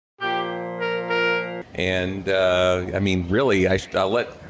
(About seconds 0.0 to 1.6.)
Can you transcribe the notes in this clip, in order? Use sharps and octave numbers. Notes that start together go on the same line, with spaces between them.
A#2 F3 G4
A#4
A#4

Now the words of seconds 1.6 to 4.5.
And, uh, I mean, really, I, sh- I'll let